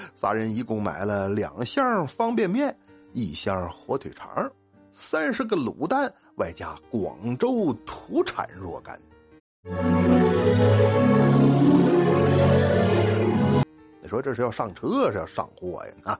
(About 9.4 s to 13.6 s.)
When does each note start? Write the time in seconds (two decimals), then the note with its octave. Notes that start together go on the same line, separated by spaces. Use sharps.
9.63 F#2 F3 B3 A4 C#5
9.93 F#4 A4
10.23 G#2 G#3 B3 G#4 B4
10.53 A4 C#5
10.83 C#3 G#3 B3 A4 C#5
11.13 C#4 F4
11.44 C#3 F3 B3 D4 F#4
11.74 F4 G#4
12.04 F#2 C#3 F#3 A3 A4 C#5
12.33 B4 D5
12.64 G#2 F#3 A3 F4 G#4
13.24 F#2 C#3 G#3 B3 G#4 B4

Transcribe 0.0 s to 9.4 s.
仨人一共买了两箱方便面，一箱火腿肠，三十个卤蛋，外加广州土产若干。